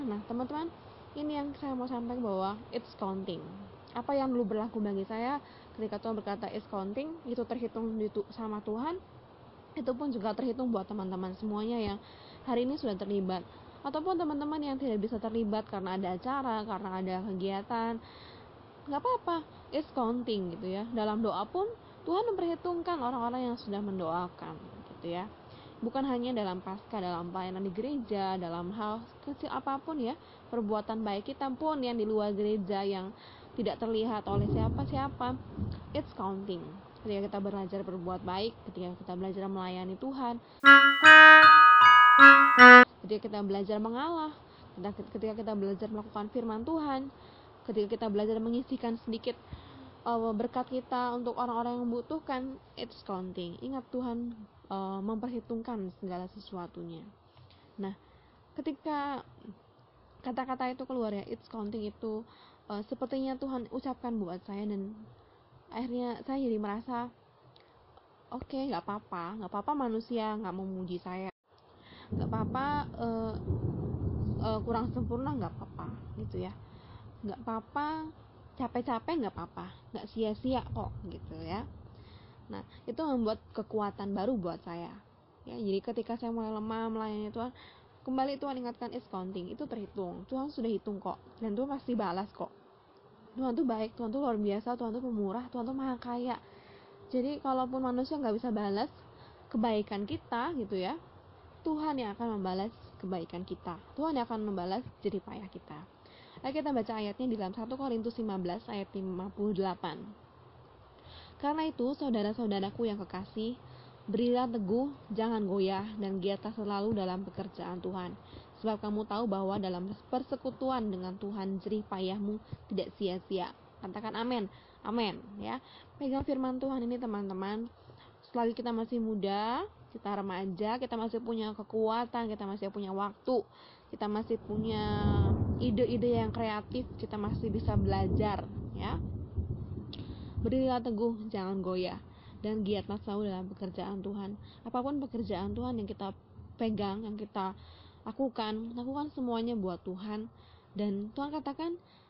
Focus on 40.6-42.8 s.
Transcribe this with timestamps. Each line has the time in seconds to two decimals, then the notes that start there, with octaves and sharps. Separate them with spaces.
40.66 C#4 E6 B6 F#7
41.04 D#4 E6 G#6 D#7 F#7
41.42 A#5 D#6 F#6
41.81 B5 D#6 G#6 C#7
42.19 C#4 E6 B6 E7
42.59 B3 D#6 F#6 B6 F#7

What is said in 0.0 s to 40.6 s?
Nah teman-teman ini yang saya mau sampaikan bahwa it's counting. Apa yang dulu berlaku bagi saya ketika Tuhan berkata it's counting itu terhitung sama Tuhan. Itu pun juga terhitung buat teman-teman semuanya yang hari ini sudah terlibat. Ataupun teman-teman yang tidak bisa terlibat karena ada acara karena ada kegiatan nggak apa-apa. It's counting gitu ya. Dalam doa pun Tuhan memperhitungkan orang-orang yang sudah mendoakan gitu ya. Bukan hanya dalam pasca dalam pelayanan di gereja dalam hal kecil apa pun ya. Perbuatan baik kita pun yang di luar gereja yang tidak terlihat oleh siapa-siapa. It's counting. Ketika kita belajar berbuat baik ketika kita belajar melayani Tuhan